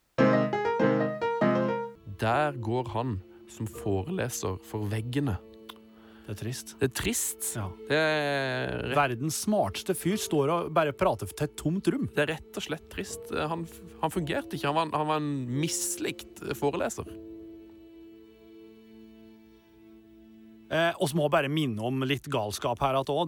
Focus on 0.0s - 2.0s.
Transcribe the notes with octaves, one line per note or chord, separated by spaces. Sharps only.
C3 D#3 G#3 C5
D#5
G#4
A#4
C3 D#3 G#3 C5
D#5
A#4
C3 F3 G#3 D#5
C5
A#4